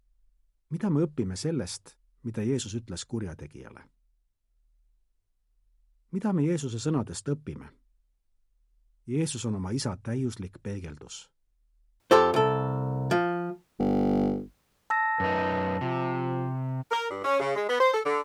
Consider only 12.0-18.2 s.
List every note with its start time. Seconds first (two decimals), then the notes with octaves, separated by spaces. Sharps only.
12.11 F2 G4 A4 C5
12.34 C2 A4
13.11 F3
13.79 G1
14.90 A5 E6 A#6
15.20 F#2 D#4 B4
15.81 C3 F3
16.91 A#4
17.10 G2
17.25 C#4
17.40 C#3
17.55 G#3
17.69 B3
17.80 C5
17.94 A4
18.05 D3